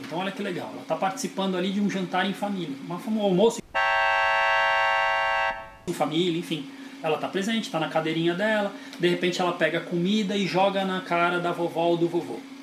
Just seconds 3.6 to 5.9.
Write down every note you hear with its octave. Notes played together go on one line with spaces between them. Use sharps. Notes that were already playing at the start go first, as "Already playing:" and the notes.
C#5 E5 G5 A5 A#5